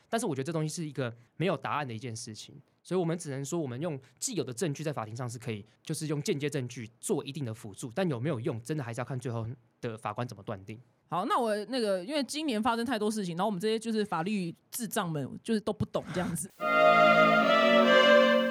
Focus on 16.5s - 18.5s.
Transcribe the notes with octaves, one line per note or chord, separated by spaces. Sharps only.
E3 A3 C#4 D#5 F5
F#3 A#3 C#4 D5 E5
C5 D5